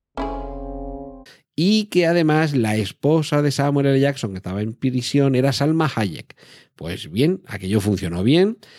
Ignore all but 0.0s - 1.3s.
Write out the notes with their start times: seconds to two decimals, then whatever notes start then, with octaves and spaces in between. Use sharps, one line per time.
0.17 F1 C#3 C4 C#4 E4 G#4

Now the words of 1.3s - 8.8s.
y que además la esposa de Samuel L. Jackson, que estaba en prisión, era Salma Hayek. Pues bien, aquello funcionó bien.